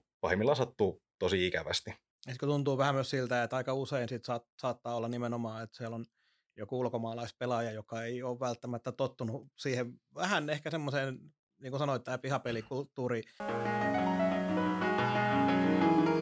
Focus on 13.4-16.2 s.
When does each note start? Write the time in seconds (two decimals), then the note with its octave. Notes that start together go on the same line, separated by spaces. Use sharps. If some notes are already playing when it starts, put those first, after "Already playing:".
Already playing: G#3 C#5
13.48 A#2
13.65 G#3
13.81 F#2 D#5
13.94 F#3 F#5
14.06 A#5
14.15 F#2 E5
14.31 F#3 D#5
14.48 G#2
14.57 B4
14.65 G#2
14.81 G#3 F#4
14.98 B2
15.15 G#3
15.31 F#2
15.48 F#3
15.64 D#3
15.81 E3 G#4
15.98 E3
16.06 A#4